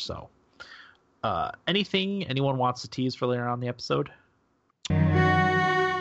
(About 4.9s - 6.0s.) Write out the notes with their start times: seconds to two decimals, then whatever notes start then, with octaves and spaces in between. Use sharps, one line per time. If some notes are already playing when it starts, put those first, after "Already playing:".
Already playing: F#2 D#3 F#3
5.16 F#4